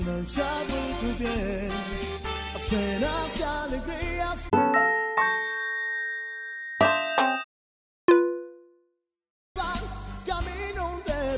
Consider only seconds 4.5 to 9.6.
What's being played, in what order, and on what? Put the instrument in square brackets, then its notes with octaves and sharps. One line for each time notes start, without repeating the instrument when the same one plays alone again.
[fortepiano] B3 C#4 [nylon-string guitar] A4
[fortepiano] F5 E6 [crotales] A#6
[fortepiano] A5 C#6 [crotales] G6 A#6
[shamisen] D4 F4 [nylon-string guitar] E5 [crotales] D#6 G6 E7
[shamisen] C4 C#4 G#4
[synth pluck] F4 B4